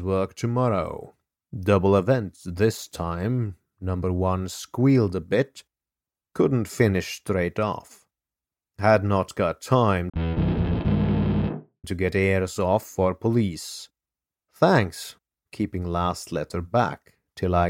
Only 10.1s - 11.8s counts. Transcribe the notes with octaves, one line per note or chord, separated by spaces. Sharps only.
E2
A#1 F#2 D#3
D#1 A1 F2
B1 G2 D#3 G#3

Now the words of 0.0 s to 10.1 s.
work tomorrow. Double event this time. Number one squealed a bit couldn't finish straight off. Had not got time